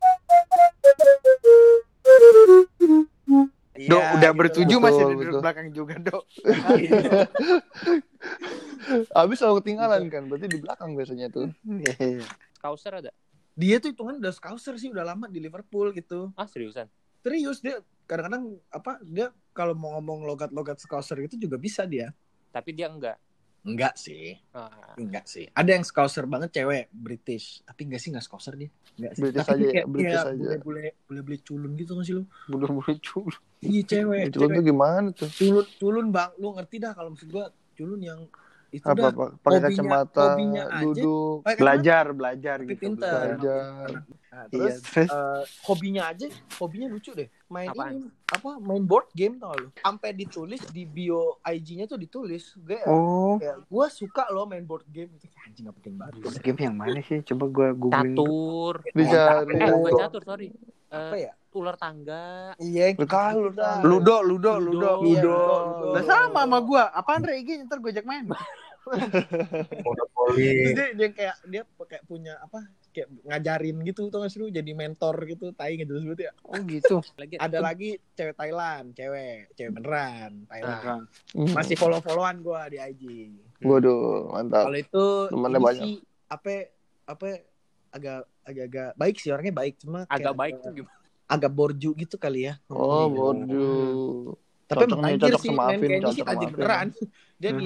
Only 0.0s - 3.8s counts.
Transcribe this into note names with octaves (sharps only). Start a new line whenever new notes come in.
F#5
F5
F#5
F5
C#5
D#5
C#5
C5
A#4
C5
A#4
A4
F#4
F4
D#4
C#4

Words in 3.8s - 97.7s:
Iya, Do, udah gitu masih Betul, di duduk betul. belakang juga, Dok. Habis selalu ketinggalan kan, berarti di belakang biasanya tuh. Iya. Kauser ada? Dia tuh hitungan udah scouser sih udah lama di Liverpool gitu. Ah seriusan? Serius dia kadang-kadang apa dia kalau mau ngomong logat-logat scouser itu juga bisa dia. Tapi dia enggak. Enggak sih, Ah, enggak sih. Ada yang scouser banget cewek British, tapi enggak sih enggak scouser dia. Enggak sih. British tapi aja ya, kayak, British iya, aja. Bule-bule bule-bule culun gitu kan sih lu? Bulu-bulu culu. Iya cewek. Culun tuh gimana tuh? Culun, culun bang, lu ngerti dah kalau maksud gua culun yang itu Apa, apa pakai kacamata, aja. duduk, Pakai Belajar, belajar Tapi gitu. pinter. belajar. Nah, Iya, terus terus eh, hobinya aja, hobinya lucu deh. Main Apaan? ini apa? Main board game tau lu. Sampai ditulis di bio IG-nya tuh ditulis, gue Oh, kayak gue suka loh main board game itu anjing gak penting banget. game yang mana sih? Coba gue googling. catur. Dicari. Eh bukan catur, sorry. Apa Eh, ya? Ular tangga. Iya, lu tahu. Ludo, Ludo, Ludo. Ludo. Iya, Ludo. Ludo. Lah sama sama gua. Apaan IG ntar ajak main. Monopoli. dia, dia kayak dia kayak punya apa? Kayak ngajarin gitu gak sih lu jadi mentor gitu, tai gitu sebut ya. Oh gitu. Lagi Ada lagi cewek Thailand, cewek, cewek beneran, Thailand. Nah, Hmm. Masih follow-followan gua di IG. Waduh, mantap. Kalau itu Temannya ini banyak. apa apa agak agak-agak baik sih orangnya baik cuma kayak agak baik agak- tuh gimana? Agak borju gitu kali ya. Oh, Iya. borju. Tapi Cocok emang anjir sih, sama Afin, kayaknya sih Afin. beneran. Dia di Mhm.